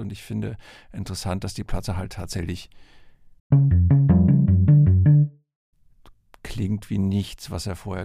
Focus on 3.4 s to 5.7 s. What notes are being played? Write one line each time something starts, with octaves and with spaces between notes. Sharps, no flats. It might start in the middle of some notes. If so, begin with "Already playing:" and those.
C#3
F2
C#3
F2 F3 G3
C#3
F#2
D3
F#2
D3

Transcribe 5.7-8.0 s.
klingt wie nichts, was er vorher